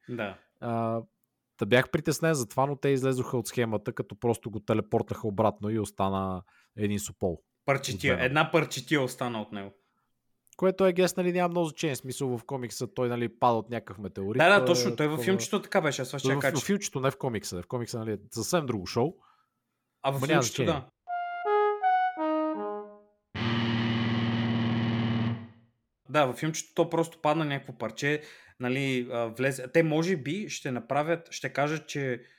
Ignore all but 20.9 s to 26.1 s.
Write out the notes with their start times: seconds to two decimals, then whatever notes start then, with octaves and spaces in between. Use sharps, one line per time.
21.09 F5
21.45 G#4
21.82 F#5
22.18 D#4
22.55 G#3
23.35 G2 A#2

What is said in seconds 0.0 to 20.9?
Да. А, да бях притеснен за това, но те излезоха от схемата, като просто го телепортнаха обратно и остана един супол. Парчетия. Една парчетия остана от него. Което е гес, нали, няма много значение. Смисъл в комикса той нали, пада от някакъв метеорит. Да, да, точно. Той във такова- филмчето така беше. Аз това ще Той в, кажа. в филмчето, не в комикса. В комикса нали, е съвсем друго шоу. А няма филмчето, да.